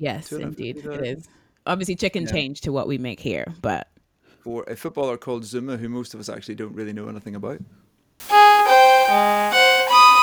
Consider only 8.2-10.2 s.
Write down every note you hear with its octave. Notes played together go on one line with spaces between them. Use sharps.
G#4
C5 G5
G#3
C5 F#5
B5 D#6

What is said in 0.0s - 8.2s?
yes, indeed, it is. Obviously, chicken Yeah. change to what we make here, but for a footballer called Zouma, who most of us actually don't really know anything about.